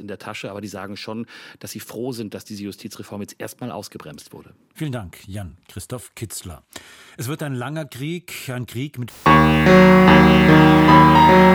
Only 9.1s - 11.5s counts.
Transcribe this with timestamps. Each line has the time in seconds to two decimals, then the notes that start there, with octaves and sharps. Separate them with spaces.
9.26 D#2 C#6
9.66 F#3
10.07 D#2
10.48 D#3
10.88 D#2 B5
11.15 A#5
11.29 F#3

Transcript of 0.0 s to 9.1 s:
in der Tasche, aber die sagen schon, dass sie froh sind, dass diese Justizreform jetzt erstmal ausgebremst wurde. Vielen Dank, Jan Christoph Kitzler. Es wird ein langer Krieg, ein Krieg mit